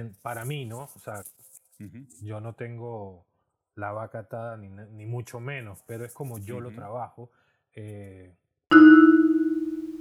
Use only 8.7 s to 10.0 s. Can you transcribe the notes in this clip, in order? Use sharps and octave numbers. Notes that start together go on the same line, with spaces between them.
D#4 E4 F#6